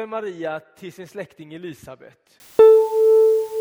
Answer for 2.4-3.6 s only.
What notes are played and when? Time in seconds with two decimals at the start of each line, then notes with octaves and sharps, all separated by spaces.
2.59 A4